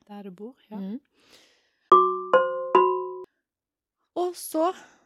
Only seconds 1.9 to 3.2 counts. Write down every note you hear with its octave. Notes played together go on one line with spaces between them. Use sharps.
F#4 D6
C5 C6
F#4 B5